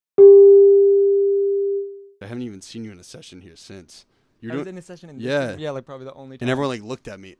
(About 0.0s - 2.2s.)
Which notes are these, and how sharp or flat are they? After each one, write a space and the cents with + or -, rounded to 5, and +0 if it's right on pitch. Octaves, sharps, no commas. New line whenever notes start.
G4 +25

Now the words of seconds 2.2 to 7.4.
I haven't even seen you in a session here since. You're I was in a session in Yeah. yeah, like probably the only. Time. and everyone like looked at me.